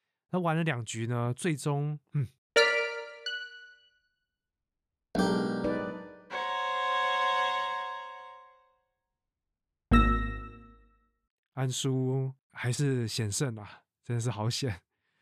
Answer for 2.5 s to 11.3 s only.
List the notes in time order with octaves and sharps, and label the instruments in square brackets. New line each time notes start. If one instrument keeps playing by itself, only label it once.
[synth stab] A#4 D5 F6 B6 D7
F#6
[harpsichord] B1 G4 [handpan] G#3 D4 A#4
[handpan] D#4 B4 D5
[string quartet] C5 C#5 F#5 A#5
[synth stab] G#1 A#3 E6 A#6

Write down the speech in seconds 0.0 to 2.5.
那玩了两局呢，最终嗯，